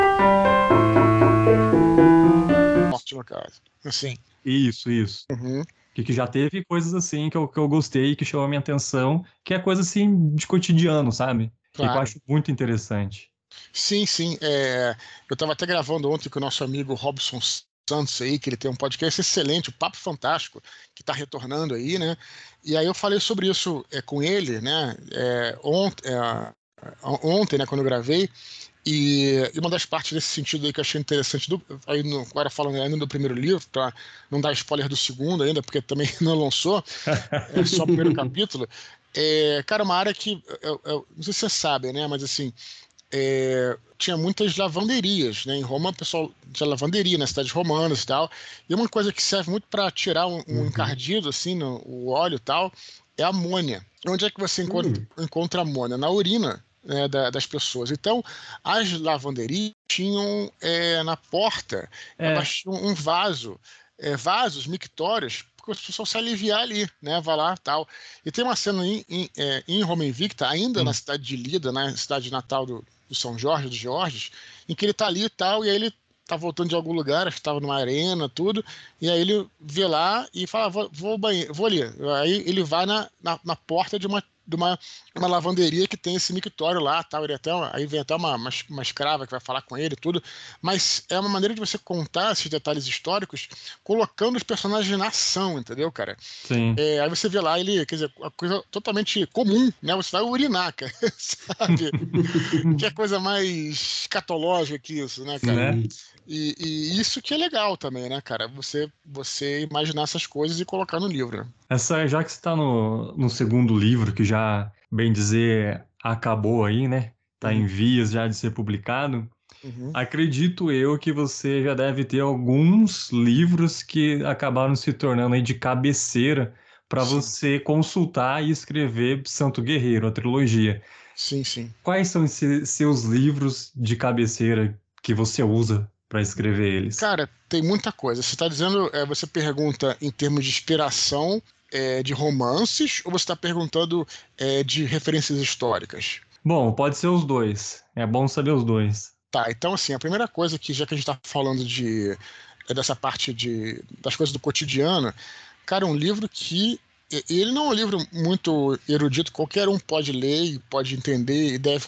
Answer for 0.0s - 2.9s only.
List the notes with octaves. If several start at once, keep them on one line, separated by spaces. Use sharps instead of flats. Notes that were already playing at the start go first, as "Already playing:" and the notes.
Already playing: G4
G3
C5
A2
A2
A2
A3
E3
E3
F3
D4
F3